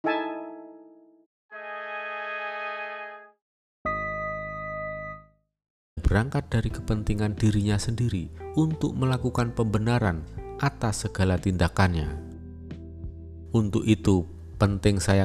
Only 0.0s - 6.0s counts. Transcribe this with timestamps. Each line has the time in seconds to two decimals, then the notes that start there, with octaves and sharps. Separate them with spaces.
0.04 D#4 E4 A4 E5 G#5 A5
1.53 A3 G#4 D#5 G#5
3.85 G#1 D#5 D#6 B6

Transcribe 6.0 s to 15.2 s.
berangkat dari kepentingan dirinya sendiri untuk melakukan pembenaran atas segala tindakannya. Untuk itu, penting saya